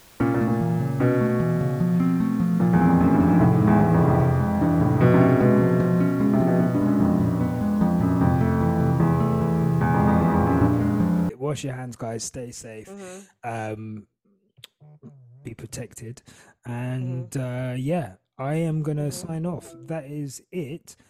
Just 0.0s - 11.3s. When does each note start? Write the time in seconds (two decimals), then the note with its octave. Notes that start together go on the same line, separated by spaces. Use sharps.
0.20 A#2 C#4
0.34 A#2
0.41 A3
0.47 A#2
0.61 E3
0.80 C#3
1.00 B2 C#4
1.21 A3
1.40 E3
1.61 C#3
1.80 F3
2.00 C4
2.20 A3
2.40 F3
2.60 A#2 F3
2.73 E2
2.81 C4
2.88 F2
3.01 F#2 A3
3.14 G2
3.20 F3
3.27 G#2
3.40 A2 C3
3.54 G#2
3.61 G#3
3.67 E2
3.80 E2 E3
3.94 F2
4.01 C3
4.08 F2
4.20 C3
4.40 G#3
4.61 G2 E3
4.80 A2 C3
5.01 B2 F3
5.14 C3
5.21 C#4
5.28 C#3
5.40 B2 G#3
5.61 F3
5.80 F3
6.00 C#4
6.20 C#3 G#3
6.33 C3
6.40 F3
6.47 B2
6.60 B2 B3
6.74 G2
6.81 G#3
6.87 F#2
7.00 F2 F3
7.20 A#2
7.40 B3
7.61 G#3
7.81 F2 F3
8.00 F#2 A#2
8.21 F2 C3
8.41 A3
8.61 E3
8.80 C3
9.00 E2 C3
9.20 A3
9.41 E3
9.61 C3
9.80 E2 A#2
9.94 F2
10.00 G#3
10.07 F2
10.20 E2 F3
10.34 F2
10.41 A#2
10.47 F#2
10.60 G2 A#2
10.80 G#3
11.00 F3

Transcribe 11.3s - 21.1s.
I, wash your hands, guys. Stay safe. mhm. Um, be protected, and uh, yeah, I am gonna sign off. That is it.